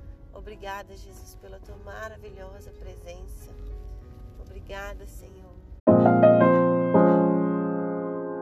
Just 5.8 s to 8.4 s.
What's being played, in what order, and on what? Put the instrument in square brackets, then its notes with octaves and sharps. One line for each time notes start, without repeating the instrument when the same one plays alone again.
[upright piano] A#2 F3 G#3 C4 D#5
F5
D#5
F3 C4 C5
F3 G#3 C#4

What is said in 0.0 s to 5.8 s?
obrigada, Jesus, pela Tua maravilhosa presença. Obrigada, Senhor,